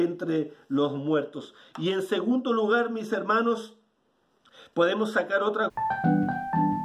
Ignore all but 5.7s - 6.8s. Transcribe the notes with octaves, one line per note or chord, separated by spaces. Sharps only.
A5
G5
E3 G3 B3 D4 F#5
G5
E3 G3 B3 D4 A5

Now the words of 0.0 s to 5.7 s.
entre los muertos. Y en segundo lugar, mis hermanos, podemos sacar otra